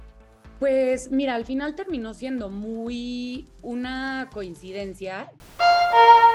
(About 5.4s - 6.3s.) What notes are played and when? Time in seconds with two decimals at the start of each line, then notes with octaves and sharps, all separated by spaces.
5.60 F5
5.93 A#4